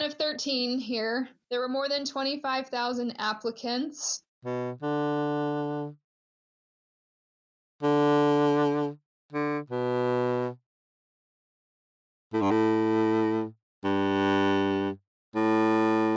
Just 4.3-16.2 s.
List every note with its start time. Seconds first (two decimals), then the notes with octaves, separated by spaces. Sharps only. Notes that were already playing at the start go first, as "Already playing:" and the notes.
4.45 B2
4.82 D3
7.83 D3
9.33 D3
9.70 B2
12.33 A2
12.41 G2
12.51 A2
13.84 G2
15.35 A2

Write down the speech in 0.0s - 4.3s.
of 13 here. There were more than 25,000 applicants,